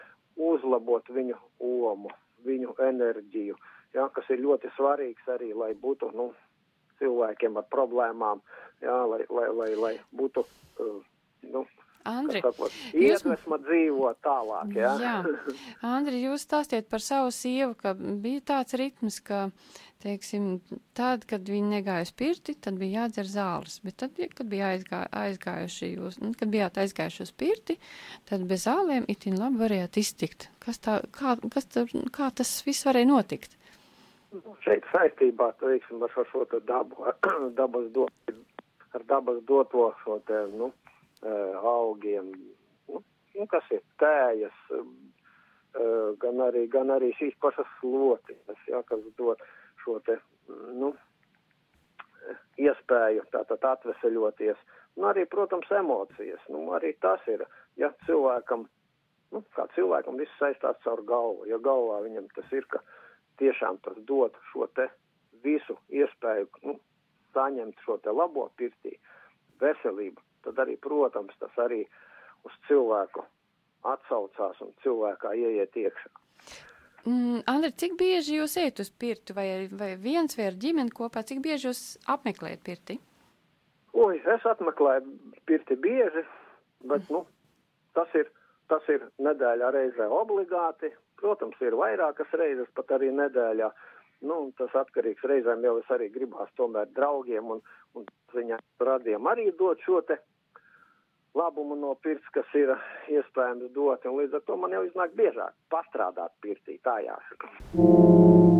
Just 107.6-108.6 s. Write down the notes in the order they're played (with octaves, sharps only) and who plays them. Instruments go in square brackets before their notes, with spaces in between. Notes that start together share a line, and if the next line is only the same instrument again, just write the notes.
[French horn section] G#2 F3 F#3 E4